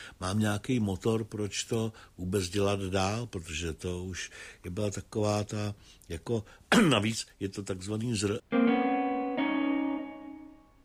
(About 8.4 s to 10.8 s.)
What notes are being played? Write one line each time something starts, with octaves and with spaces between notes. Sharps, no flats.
A#3 C4
B3 C#4
C#4 D#4